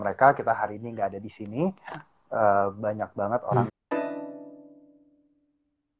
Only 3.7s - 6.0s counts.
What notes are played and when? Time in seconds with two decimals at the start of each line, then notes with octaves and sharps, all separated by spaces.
3.91 C#4 D4 E4 B4 D#5 A5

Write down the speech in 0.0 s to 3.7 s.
mereka kita hari ini nggak ada di sini. Eh, banyak banget orang